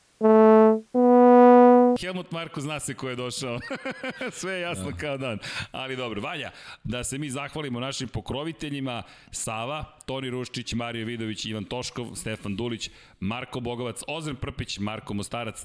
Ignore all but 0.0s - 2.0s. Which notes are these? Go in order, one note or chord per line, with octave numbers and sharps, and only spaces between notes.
A3
B3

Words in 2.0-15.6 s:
Helmut Marko, zna se ko je došao. Sve jasno kao dan. Ali dobro, Vanja, da se mi zahvalimo našim pokroviteljima, Sava, Toni Ruščić, Mario Vidović, Ivan Toškov, Stefan Dulić, Marko Bogovac, Ozren Prpić, Marko Mostarac,